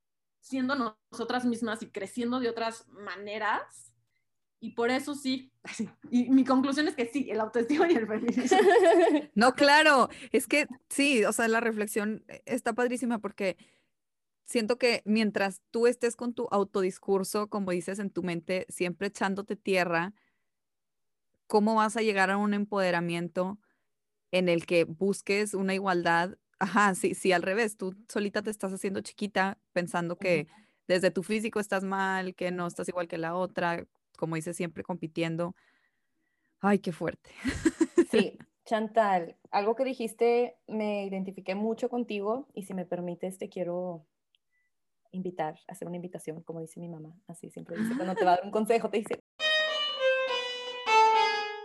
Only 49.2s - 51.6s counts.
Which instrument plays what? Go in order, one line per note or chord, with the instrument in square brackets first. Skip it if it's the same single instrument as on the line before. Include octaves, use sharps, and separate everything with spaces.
[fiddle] D#5
D5
C5
B4
A4
G#4